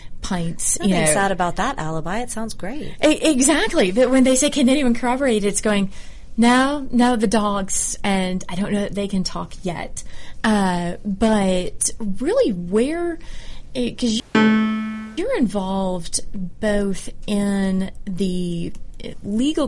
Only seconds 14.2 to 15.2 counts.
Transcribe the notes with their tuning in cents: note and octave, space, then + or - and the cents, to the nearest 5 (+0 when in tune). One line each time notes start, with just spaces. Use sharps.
A3 -20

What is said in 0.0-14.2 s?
pints. Nothing you know. sad about that alibi. It sounds great. exactly. But when they say, can anyone corroborate it's going, no, no, the dogs, and I don't know that they can talk yet. Uh, but really, where, because